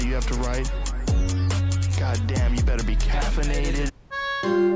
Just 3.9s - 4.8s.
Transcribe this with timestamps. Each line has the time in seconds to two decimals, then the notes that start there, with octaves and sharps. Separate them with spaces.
4.11 C#5
4.43 G3 F4 C6